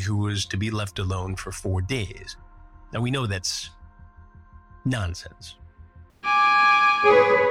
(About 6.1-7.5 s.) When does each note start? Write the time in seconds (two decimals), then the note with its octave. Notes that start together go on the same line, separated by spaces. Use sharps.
6.25 G#5 D6
7.04 G#4 B4 C#5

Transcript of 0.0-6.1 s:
who was to be left alone for four days. Now, we know that's nonsense.